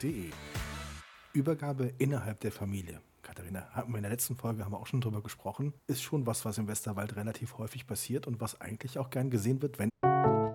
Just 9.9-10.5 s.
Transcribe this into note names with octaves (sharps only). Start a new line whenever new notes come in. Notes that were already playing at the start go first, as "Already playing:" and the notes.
C#3 F#4
A2 A4